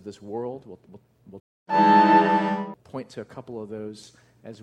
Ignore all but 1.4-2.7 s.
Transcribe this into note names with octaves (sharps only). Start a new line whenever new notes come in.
E3 G3 G#3 D#4 A5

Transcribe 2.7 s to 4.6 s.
point to a couple of those as